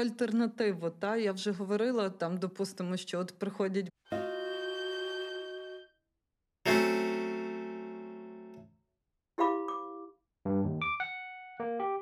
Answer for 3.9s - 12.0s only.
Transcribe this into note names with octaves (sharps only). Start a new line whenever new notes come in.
F4 F#4 D#5 G6
F#3 A3 C4 C#4
E4 G4 C5 F5 B5 D6
D6
G2
D#2
D6
F#5
A#3
G4